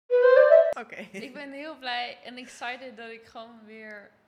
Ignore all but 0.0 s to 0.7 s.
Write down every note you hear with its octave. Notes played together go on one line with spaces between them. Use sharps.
B4
C5
D5
E5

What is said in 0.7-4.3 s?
Oké. Ik ben heel blij en excited dat ik gewoon weer